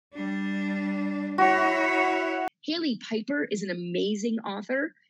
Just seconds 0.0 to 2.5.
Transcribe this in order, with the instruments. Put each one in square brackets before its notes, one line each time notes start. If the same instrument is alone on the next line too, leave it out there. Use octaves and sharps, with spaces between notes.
[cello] G3 D4
[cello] E4 C#5 [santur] F#4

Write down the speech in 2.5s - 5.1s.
Hailey Piper is an amazing author.